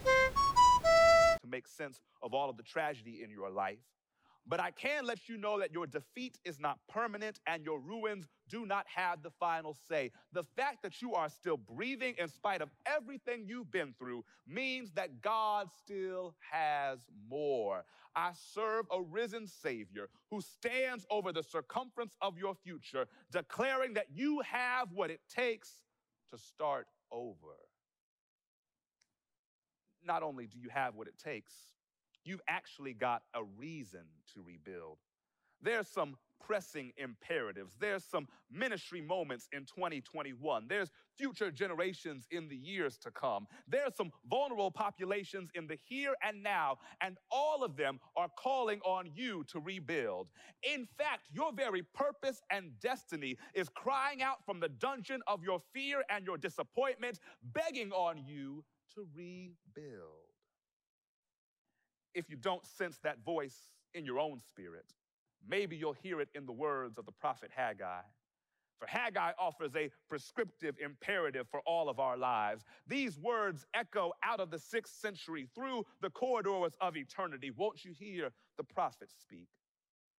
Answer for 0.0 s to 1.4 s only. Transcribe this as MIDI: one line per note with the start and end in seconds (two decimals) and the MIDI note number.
0.05 0.25 72
0.36 0.50 85
0.55 0.76 83
0.83 1.33 76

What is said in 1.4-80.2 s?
to make sense of all of the tragedy in your life. But I can let you know that your defeat is not permanent and your ruins do not have the final say. The fact that you are still breathing in spite of everything you've been through means that God still has more. I serve a risen Savior who stands over the circumference of your future, declaring that you have what it takes to start over. Not only do you have what it takes, you've actually got a reason to rebuild. There's some pressing imperatives. There's some ministry moments in 2021. There's future generations in the years to come. There's some vulnerable populations in the here and now, and all of them are calling on you to rebuild. In fact, your very purpose and destiny is crying out from the dungeon of your fear and your disappointment, begging on you to rebuild if you don't sense that voice in your own spirit, maybe you'll hear it in the words of the prophet Haggai. For Haggai offers a prescriptive imperative for all of our lives. These words echo out of the sixth century through the corridors of eternity. Won't you hear the prophet speak?